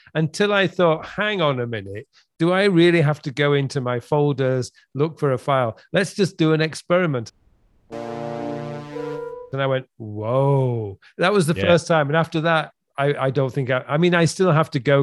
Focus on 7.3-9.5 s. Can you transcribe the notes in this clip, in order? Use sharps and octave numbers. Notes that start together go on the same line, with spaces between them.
A#2 D3
A#4 B4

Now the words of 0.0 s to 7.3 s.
Until I thought, hang on a minute, do I really have to go into my folders, look for a file? Let's just do an experiment.